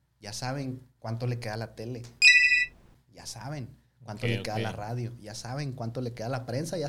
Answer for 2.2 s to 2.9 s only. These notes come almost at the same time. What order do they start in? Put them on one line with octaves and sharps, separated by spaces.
D#7 E7 B6